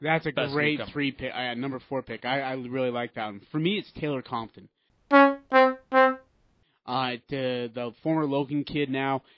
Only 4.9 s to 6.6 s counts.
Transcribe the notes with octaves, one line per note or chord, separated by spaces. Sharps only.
C#4
C4
C4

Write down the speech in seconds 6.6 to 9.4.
Uh, the the former Logan kid now